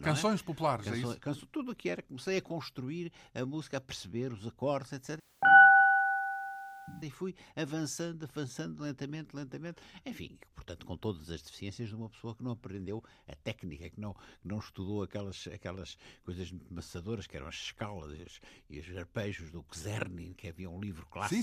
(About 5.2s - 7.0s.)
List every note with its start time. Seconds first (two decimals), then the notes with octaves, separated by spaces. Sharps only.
5.43 G5 F#6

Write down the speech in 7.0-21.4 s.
E fui avançando, avançando lentamente, lentamente. Enfim, portanto, com todas as deficiências de uma pessoa que não aprendeu a técnica, que não, que não estudou aquelas, aquelas coisas maçadoras que eram as escalas e os, os arpejos do Czerny, que havia um livro clássico.